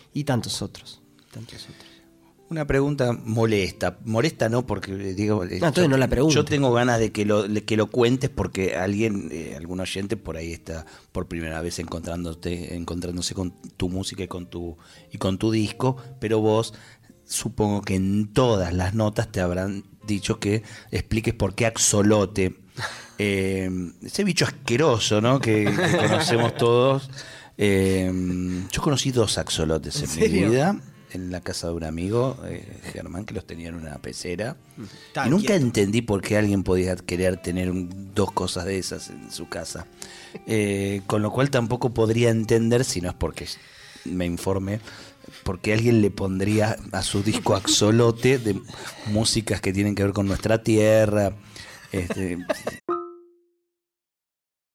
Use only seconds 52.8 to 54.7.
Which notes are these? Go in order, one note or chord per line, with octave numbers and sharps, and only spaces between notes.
F4 D#6 E6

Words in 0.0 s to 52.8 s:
Y tantos otros. Tantos otros. Una pregunta molesta. Molesta no porque eh, digo. No, entonces no la pregunto. Yo tengo ganas de que lo, que lo cuentes porque alguien, eh, algún oyente por ahí está por primera vez encontrándote, encontrándose con tu música y con tu, y con tu disco, pero vos supongo que en todas las notas te habrán dicho que expliques por qué Axolote. Eh, ese bicho asqueroso, ¿no? Que, conocemos todos. yo conocí dos axolotes en, mi vida en la casa de un amigo, eh, Germán, que los tenía en una pecera. y nunca entendí por qué alguien podía querer tener dos cosas de esas en su casa. Eh, con lo cual tampoco podría entender, si no es porque me informe, porque alguien le pondría a su disco axolote de músicas que tienen que ver con nuestra tierra. Este,